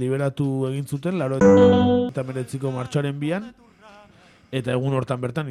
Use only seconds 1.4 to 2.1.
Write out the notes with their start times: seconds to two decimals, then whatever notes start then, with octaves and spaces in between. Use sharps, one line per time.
1.41 G2 B4
1.57 B3
1.73 B3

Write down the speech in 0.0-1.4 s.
liberatu egin zuten, laro